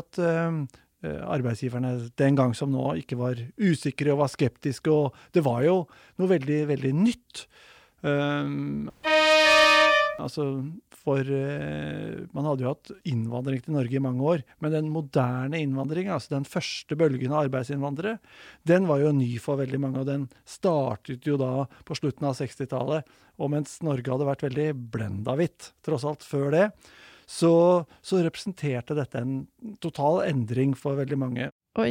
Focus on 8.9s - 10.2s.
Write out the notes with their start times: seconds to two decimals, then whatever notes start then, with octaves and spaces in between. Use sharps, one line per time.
9.07 D#4 D#5
9.45 D5